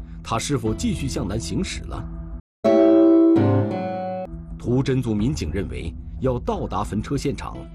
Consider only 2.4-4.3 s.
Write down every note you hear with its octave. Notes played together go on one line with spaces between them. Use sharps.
E4 G4 C#5 E5
G#2 C3 D4
F#3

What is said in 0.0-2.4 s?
他是否继续向南行驶了？